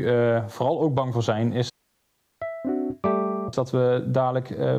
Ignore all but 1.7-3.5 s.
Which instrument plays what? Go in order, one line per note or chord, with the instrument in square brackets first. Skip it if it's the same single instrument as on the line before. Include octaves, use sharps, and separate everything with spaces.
[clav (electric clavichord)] E5
[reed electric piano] C4 D4 F#4
[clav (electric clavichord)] G3 A3 G4 [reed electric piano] D6